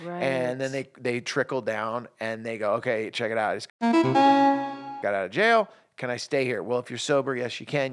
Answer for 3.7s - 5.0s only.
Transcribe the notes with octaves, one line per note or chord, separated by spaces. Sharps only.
A#3
E4
C3
C#4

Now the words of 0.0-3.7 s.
And then they they trickle down and they go okay check it out I just